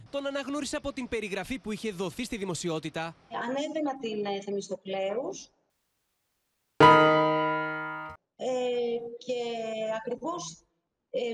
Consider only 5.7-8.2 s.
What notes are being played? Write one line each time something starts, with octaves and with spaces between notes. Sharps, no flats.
D#3 B5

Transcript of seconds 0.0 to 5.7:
τον αναγνώρισε από την περιγραφή που είχε δοθεί στη δημοσιότητα. Ανέβαινα την ε, Θεμιστοκλέους